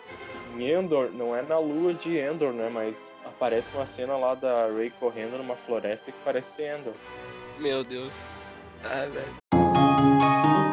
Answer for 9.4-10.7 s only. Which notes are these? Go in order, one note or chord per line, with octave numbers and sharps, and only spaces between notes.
F2 F3 G#4
C#3 D#5 G#5 C#6
C#3 G#4
D#5 G#5 C#6
D#3 D#4
G3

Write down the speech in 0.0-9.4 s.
em Endor, não é na lua de Endor, né? Mas aparece uma cena lá da Rey correndo numa floresta que parece ser Endor. Meu Deus. Ah, velho.